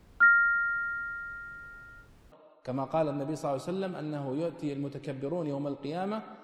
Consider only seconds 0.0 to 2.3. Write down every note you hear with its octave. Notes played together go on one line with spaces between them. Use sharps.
F6 A#6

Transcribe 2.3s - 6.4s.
كما قال النبي صلى الله عليه وسلم أنه يؤتي المتكبرون يوم القيامة